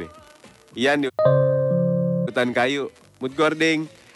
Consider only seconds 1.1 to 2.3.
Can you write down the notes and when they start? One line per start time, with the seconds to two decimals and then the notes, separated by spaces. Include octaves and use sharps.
1.19 D#5
1.25 C#3 C5 D5
1.71 F3